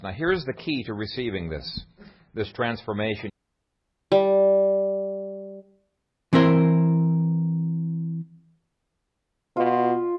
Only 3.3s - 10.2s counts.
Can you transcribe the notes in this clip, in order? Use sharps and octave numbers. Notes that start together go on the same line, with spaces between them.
G3
E3 C4 E4 A#4 C5
B2 F4